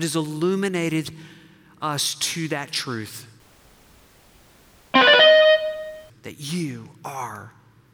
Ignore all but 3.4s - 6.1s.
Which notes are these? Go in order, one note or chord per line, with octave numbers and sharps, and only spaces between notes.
C4
B4
D5
B4
D#5